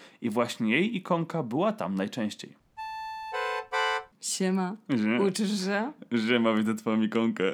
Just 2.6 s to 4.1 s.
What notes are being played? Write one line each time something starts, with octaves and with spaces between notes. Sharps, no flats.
A5
A4 B4 C5 F#5 A5
A4 C5 F#5 B5 D6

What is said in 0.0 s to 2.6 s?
I właśnie jej ikonka była tam najczęściej.